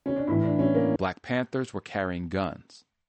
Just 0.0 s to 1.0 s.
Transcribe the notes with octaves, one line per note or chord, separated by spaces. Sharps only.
C#4
D4
A2 E3 E4
D4
C#4
A#3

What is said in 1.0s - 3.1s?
Black Panthers were carrying guns.